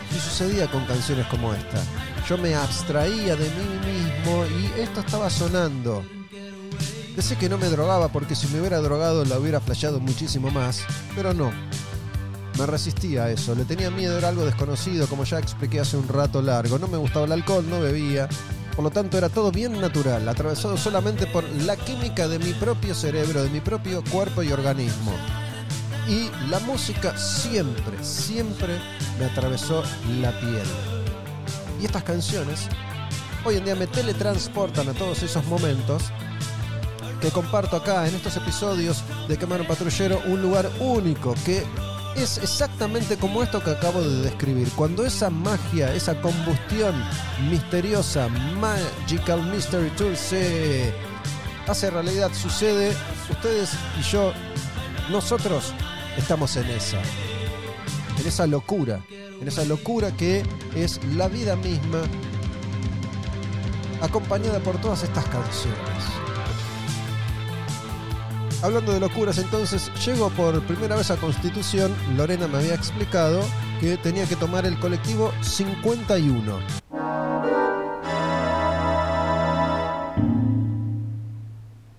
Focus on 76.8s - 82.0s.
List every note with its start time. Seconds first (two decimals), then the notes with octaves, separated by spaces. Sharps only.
76.93 D#3 B3 C#4 D#4
77.42 D4 G4 A#4 B4 F6
78.00 E2 C#4 D#4 E5 B5 A6
80.17 A2 A#3 C4 D4